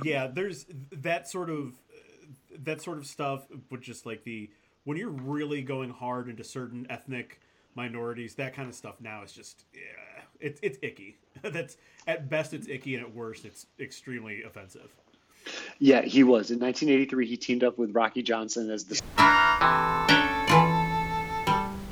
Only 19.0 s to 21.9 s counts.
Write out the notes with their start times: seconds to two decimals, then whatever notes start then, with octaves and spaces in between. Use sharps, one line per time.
19.18 E3 D4 E4 E5 A#5 F6
19.61 C3 E3 A4
20.09 C#4 D4 E5 G5 A#5
20.47 E3 F4 D5
21.47 G3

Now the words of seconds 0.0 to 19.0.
It. Yeah, there's that sort of that sort of stuff, but just like the when you're really going hard into certain ethnic minorities, that kind of stuff now is just yeah, it's it's icky. That's at best it's icky, and at worst it's extremely offensive. Yeah, he was. In 1983, he teamed up with Rocky Johnson as the Yeah.